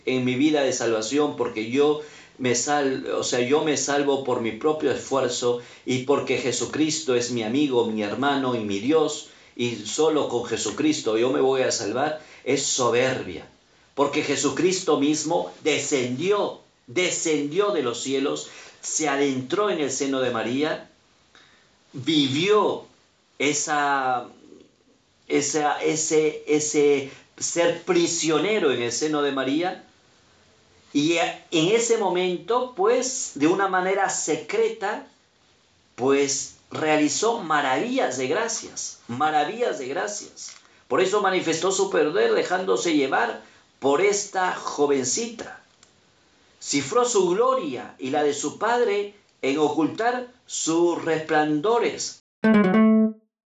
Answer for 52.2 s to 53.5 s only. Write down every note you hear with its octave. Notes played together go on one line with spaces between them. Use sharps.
A3
G#3
F#3
A3